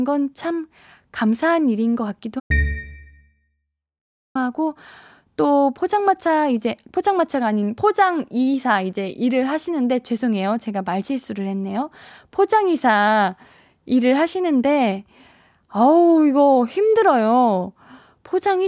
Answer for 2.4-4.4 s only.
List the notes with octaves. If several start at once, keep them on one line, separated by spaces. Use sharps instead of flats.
D2 A#6 D7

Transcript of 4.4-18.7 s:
하고, 또 포장마차 이제 포장마차가 아닌 포장 이사 이제 일을 하시는데 죄송해요. 제가 말실수를 했네요. 포장 이사 일을 하시는데 아우 이거 힘들어요. 포장이